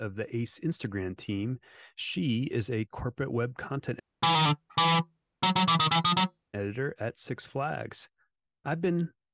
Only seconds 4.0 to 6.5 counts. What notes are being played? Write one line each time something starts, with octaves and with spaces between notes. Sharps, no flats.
E3
D#3
D3
E3
F#3
F#3
E3
D#3
E3
F3
F#3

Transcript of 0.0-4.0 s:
of the ACE Instagram team, she is a corporate web content